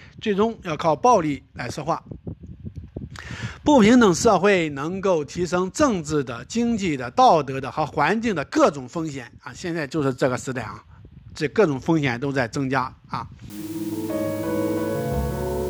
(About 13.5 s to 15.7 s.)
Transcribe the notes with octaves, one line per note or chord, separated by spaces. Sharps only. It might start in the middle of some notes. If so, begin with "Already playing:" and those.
Already playing: G#2
E3
G#2
A3
G#2 C#5 D#5
E3
G#2 B4 C#5
A3
A3 B4 C#5
C#3
C#2
F#3
A3